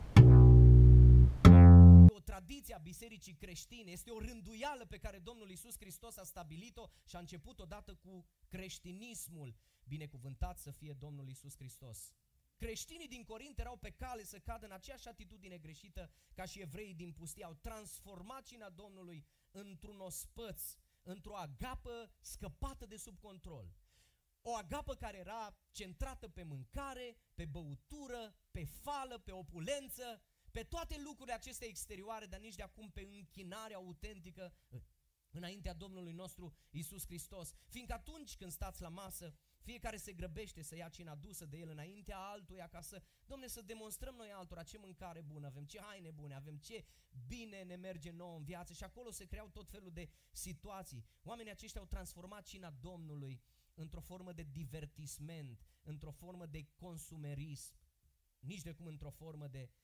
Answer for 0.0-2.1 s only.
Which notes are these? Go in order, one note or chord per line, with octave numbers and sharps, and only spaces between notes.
B1
F2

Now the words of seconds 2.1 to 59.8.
o tradiție a bisericii creștine, este o rânduială pe care Domnul Isus Hristos a stabilit-o și a început odată cu creștinismul. Binecuvântat să fie Domnul Isus Hristos. Creștinii din Corint erau pe cale să cadă în aceeași atitudine greșită ca și evreii din pustie. Au transformat cina Domnului într-un ospăț, într-o agapă scăpată de sub control. O agapă care era centrată pe mâncare, pe băutură, pe fală, pe opulență, pe toate lucrurile acestea exterioare, dar nici de acum pe închinarea autentică înaintea Domnului nostru Isus Hristos. Fiindcă atunci când stați la masă, fiecare se grăbește să ia cina dusă de el înaintea altuia ca să, domne, să demonstrăm noi altora ce mâncare bună avem, ce haine bune avem, ce bine ne merge nouă în viață și acolo se creau tot felul de situații. Oamenii aceștia au transformat cina Domnului într-o formă de divertisment, într-o formă de consumerism, nici de cum într-o formă de